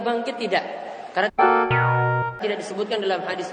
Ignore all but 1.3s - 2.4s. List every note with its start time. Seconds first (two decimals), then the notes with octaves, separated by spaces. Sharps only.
1.39 A#3 F#4 A4 D5 G5
1.71 B2 A#4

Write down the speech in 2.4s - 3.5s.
tidak disebutkan dalam hadis